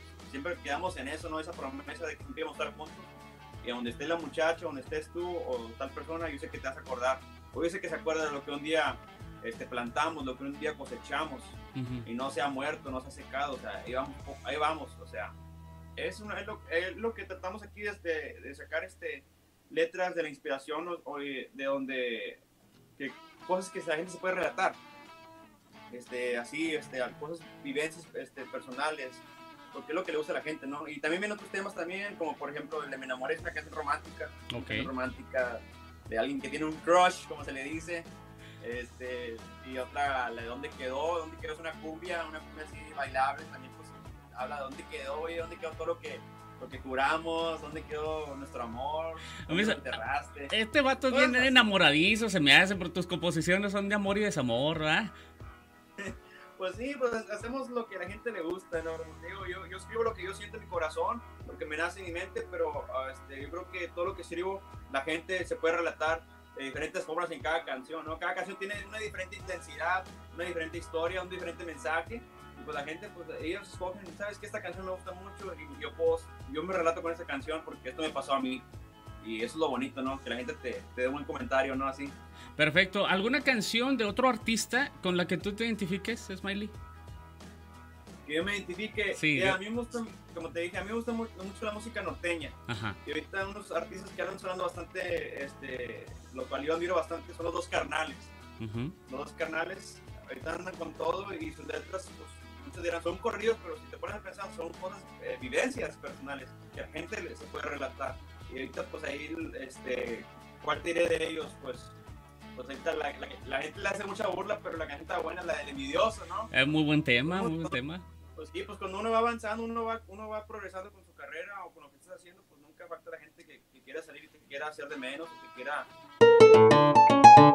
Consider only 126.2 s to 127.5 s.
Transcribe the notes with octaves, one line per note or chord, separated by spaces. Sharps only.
A#4
A4
A2
D3
A5
C#4
G#5
D3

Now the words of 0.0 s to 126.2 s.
siempre quedamos en eso, ¿no? Esa promesa de que siempre vamos a estar juntos. Y donde esté la muchacha, donde estés tú o tal persona, yo sé que te vas a acordar. O yo sé que se acuerda de lo que un día este, plantamos, lo que un día cosechamos. Y no se ha muerto, no se ha secado, o sea, ahí vamos, ahí vamos o sea, es, una, es, lo, es lo que tratamos aquí desde, de sacar este letras de la inspiración o, de donde que cosas que la gente se puede relatar. Este, así, este, cosas, vivencias este, personales, porque es lo que le gusta a la gente, ¿no? Y también vienen otros temas también, como por ejemplo el de Me enamoré, una canción romántica, okay. romántica de alguien que tiene un crush, como se le dice, este, y otra, la de dónde quedó, dónde quedó es una cumbia, una cumbia así bailable, también pues habla de dónde quedó y dónde quedó todo lo que lo que curamos, dónde quedó nuestro amor, dónde enterraste. Este vato es bien enamoradizo, se me hace, por tus composiciones son de amor y desamor, ¿verdad? pues sí, pues hacemos lo que a la gente le gusta, ¿no? Digo, yo, yo escribo lo que yo siento en mi corazón, lo que me nace en mi mente, pero ah, este, yo creo que todo lo que escribo, la gente se puede relatar de diferentes formas en cada canción, ¿no? Cada canción tiene una diferente intensidad, una diferente historia, un diferente mensaje, pues la gente, pues ellos escogen, sabes que esta canción me gusta mucho y yo, pues, yo me relato con esa canción porque esto me pasó a mí. Y eso es lo bonito, ¿no? Que la gente te, te dé un buen comentario, ¿no? Así. Perfecto. ¿Alguna canción de otro artista con la que tú te identifiques, Smiley? Que yo me identifique. Sí. a mí me gusta, como te dije, a mí me gusta mucho, la música norteña. Ajá. Y ahorita unos artistas que andan sonando bastante, este, lo cual yo admiro bastante, son los dos carnales. Los dos carnales, ahorita andan con todo y sus letras, pues, muchos dirán, son corridos, pero si te pones a pensar, son cosas, eh, vivencias personales que a la gente se puede relatar. Y ahorita, pues ahí, este, ¿cuál diré de ellos? Pues, pues ahorita la, la, gente le hace mucha burla, pero la está buena, la del envidioso, ¿no? Es muy buen tema, muy buen tema. Pues sí, pues cuando uno va avanzando, uno va, uno va progresando con su carrera o con lo que estás haciendo, pues nunca falta la gente que, que quiera salir y te quiera hacer de menos, o te quiera,